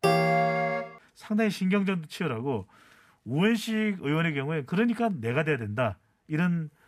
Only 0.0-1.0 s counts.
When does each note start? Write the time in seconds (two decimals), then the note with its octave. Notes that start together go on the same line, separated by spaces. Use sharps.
0.04 E3 A#3 G4 C#5 F5